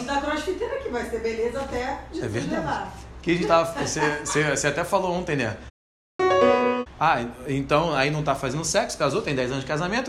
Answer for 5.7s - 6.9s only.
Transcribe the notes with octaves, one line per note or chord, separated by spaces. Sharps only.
F#4
C#5
B3